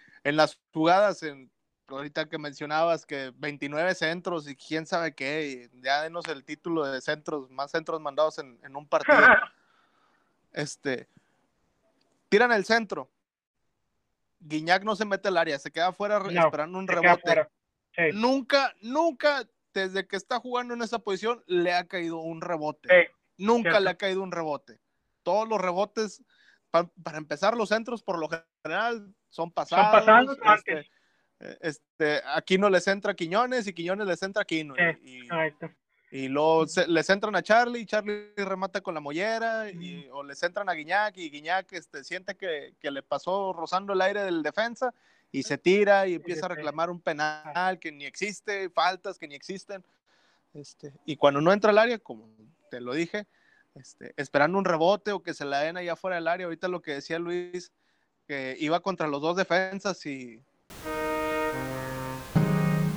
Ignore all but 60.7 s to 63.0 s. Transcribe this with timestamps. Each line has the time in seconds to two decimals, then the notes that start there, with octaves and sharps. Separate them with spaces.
60.84 D#4 A#4
61.52 C3
62.35 D#3 F#3 G#3 C4 D#4 G4